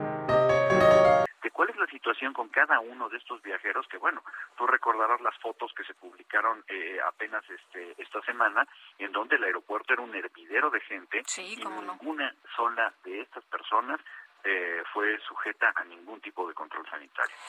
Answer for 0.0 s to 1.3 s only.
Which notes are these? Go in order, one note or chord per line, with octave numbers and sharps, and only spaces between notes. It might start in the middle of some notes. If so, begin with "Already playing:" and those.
Already playing: C3 D#3 G#3
C3 D#5
C#5
D#3 F#3 C#5
D#5
C#5
F5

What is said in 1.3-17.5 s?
de cuál es la situación con cada uno de estos viajeros, que bueno, tú recordarás las fotos que se publicaron eh, apenas este esta semana, en donde el aeropuerto era un hervidero de gente y ninguna sola de estas personas eh, fue sujeta a ningún tipo de control sanitario.